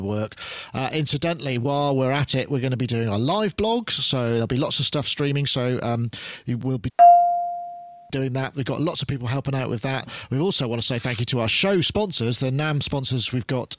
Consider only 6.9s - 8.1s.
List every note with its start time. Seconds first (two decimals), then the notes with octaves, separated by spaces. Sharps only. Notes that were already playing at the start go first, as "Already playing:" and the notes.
6.99 F5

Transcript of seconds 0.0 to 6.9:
work. Uh, incidentally, while we're at it, we're going to be doing our live blogs. So there'll be lots of stuff streaming. So um, will be